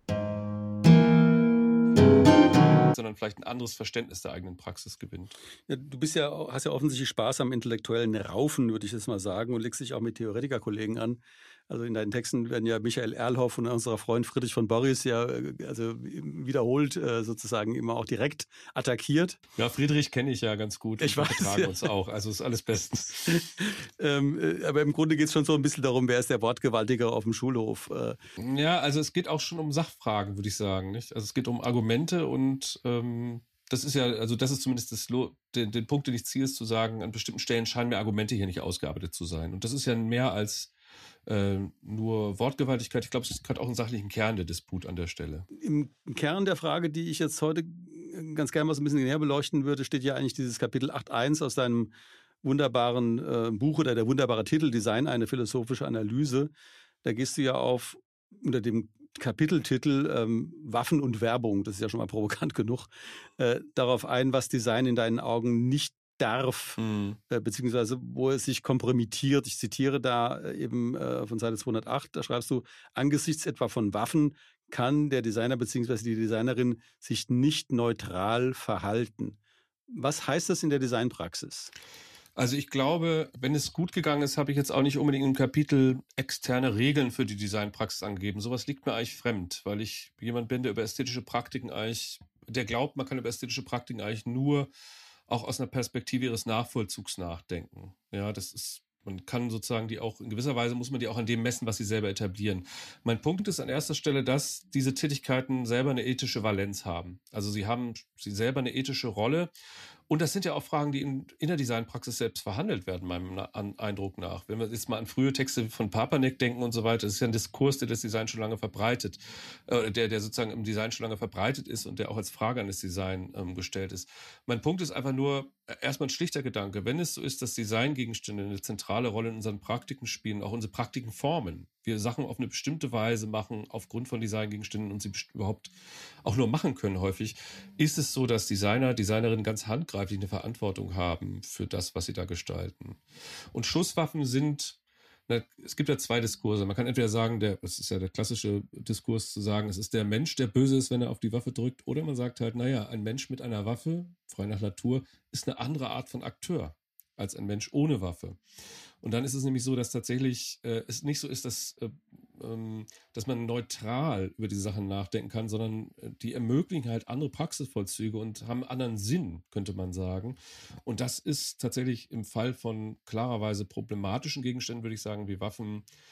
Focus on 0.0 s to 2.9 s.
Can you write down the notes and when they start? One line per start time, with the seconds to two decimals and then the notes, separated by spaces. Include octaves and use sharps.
0.09 G#2
0.84 E3 A#3
1.96 G2 C3 G#3
2.25 D4 D#4 F4 C5 G5
2.53 B2 D3 D#3 F#3 C#4